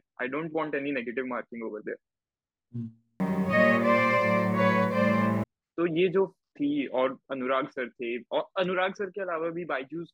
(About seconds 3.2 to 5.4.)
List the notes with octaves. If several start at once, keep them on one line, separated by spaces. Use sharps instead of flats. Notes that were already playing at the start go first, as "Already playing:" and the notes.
Already playing: F#2 D#3 G3
A#2 G3 C#5 D#5
C5 D5
A2 F#3
B4 C#5
A2 E3 G3 C5 D5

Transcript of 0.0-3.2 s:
हैं। I don't want any negative marking over there